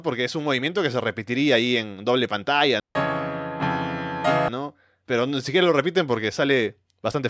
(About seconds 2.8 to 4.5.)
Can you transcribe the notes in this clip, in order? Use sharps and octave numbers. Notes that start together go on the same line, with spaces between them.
F2 C#3 E3 C#5 D#5
F2 C#3 E3
C#3 E3 D#5 F5